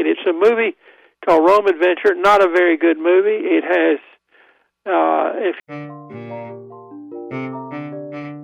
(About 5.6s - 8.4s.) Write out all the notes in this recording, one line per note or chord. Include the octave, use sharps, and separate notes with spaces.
D3 A#4
F5 C6
A#2 G4
D5 F5 A#5
G4
A#4 F5 A5 C6
D4
F4 A#4 D5 G5
C3 A4
E5 A#5 D6
D3 D4
G4 D5
D3 A#4